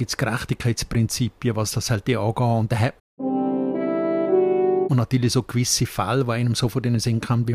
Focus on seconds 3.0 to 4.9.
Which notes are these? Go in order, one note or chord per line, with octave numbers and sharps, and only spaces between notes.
E2 D3 G3 C4
E4
F#4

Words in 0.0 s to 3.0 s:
gibt es Gerechtigkeitsprinzipien, was das halt angeht und da hat